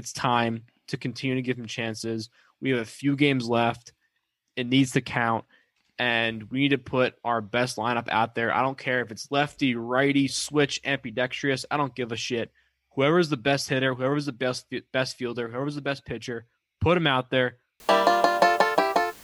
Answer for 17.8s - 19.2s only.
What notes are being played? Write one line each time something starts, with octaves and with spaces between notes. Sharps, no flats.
G3 A#3 D4 E4 G4
F4
F4
F4 A4
F4 A4
E4 G4
F4 A4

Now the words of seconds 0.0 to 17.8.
it's time to continue to give him chances. We have a few games left. It needs to count. And we need to put our best lineup out there. I don't care if it's lefty, righty, switch, ambidextrous. I don't give a shit whoever's the best hitter, whoever's the best best fielder, whoever's the best pitcher, put him out there